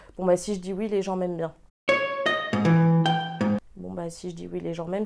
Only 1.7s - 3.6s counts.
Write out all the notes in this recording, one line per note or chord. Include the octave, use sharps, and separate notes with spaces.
C#5
D#5
G#2
E3
G5
G#2